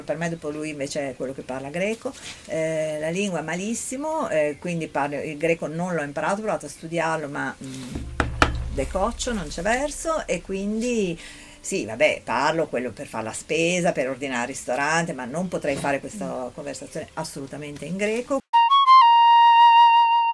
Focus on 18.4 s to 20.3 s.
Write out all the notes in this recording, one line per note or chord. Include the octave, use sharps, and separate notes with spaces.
A#5
C#6
C6
A#5